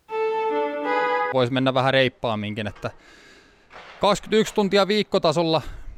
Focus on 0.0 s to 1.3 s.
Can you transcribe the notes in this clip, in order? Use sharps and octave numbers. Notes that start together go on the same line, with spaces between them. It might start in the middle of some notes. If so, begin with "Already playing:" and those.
A4
D4
G#4 B4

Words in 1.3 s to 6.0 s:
voisi mennä vähän reippaamminkin, että 21 tuntia viikkotasolla